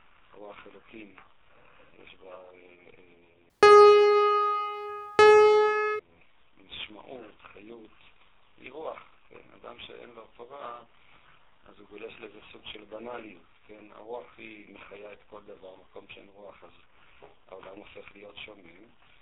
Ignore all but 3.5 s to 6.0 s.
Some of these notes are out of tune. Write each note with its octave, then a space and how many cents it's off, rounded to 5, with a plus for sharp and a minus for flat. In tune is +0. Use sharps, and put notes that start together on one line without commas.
G#4 -5
G#4 +35